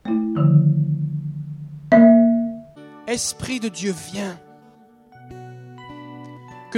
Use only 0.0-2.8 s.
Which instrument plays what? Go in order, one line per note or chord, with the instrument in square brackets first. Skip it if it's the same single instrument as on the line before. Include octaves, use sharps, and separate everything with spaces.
[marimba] A3 E4
D3 D#3 F3
[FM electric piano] A#3 [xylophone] E5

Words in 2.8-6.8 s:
Esprit de Dieu, viens. Que